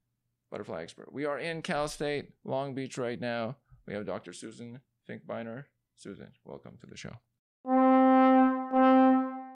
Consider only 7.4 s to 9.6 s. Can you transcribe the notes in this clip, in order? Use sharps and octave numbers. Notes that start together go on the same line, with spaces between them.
C4
C4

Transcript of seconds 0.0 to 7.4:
butterfly expert. We are in Cal State, Long Beach right now. We have Dr. Susan Finkbeiner. Susan, welcome to the show.